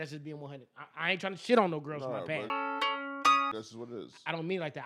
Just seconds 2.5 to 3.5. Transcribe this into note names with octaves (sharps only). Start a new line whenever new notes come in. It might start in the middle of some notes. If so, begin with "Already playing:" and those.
Already playing: C#4 A4
C#4
C#4 D#6